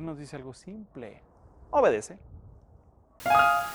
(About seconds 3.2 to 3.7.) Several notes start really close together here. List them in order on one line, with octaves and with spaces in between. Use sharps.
F5 G#5 D#6 F6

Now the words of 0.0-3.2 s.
Él nos dice algo simple: obedece.